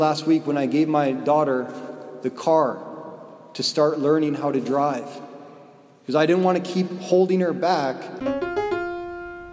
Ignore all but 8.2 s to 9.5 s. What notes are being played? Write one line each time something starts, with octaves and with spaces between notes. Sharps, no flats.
C4
C#4
F4
G#4
F4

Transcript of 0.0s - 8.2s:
last week when I gave my daughter the car to start learning how to drive. Because I didn't want to keep holding her back